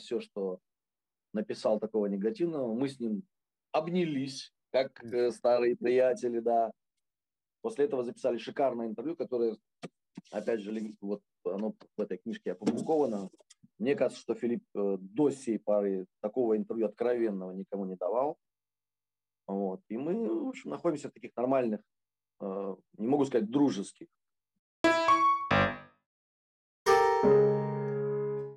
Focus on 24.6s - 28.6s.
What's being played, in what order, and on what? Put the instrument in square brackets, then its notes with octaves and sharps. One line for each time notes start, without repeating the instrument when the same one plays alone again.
[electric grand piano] E4
C#6
G1
[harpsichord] G4 A4 A#4
[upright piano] C#3 G#3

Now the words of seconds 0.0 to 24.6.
все, что написал такого негативного. Мы с ним обнялись, как э, старые приятели, да. После этого записали шикарное интервью, которое, опять же, вот оно в этой книжке опубликовано. Мне кажется, что Филипп э, до сей поры такого интервью откровенного никому не давал. Вот. И мы, в общем, находимся в таких нормальных, э, не могу сказать дружеских,